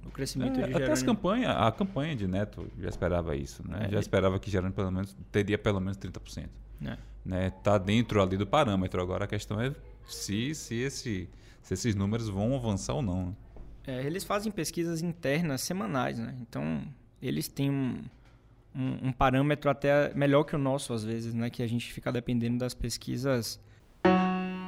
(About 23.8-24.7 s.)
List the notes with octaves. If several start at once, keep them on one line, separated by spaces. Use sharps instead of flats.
F#3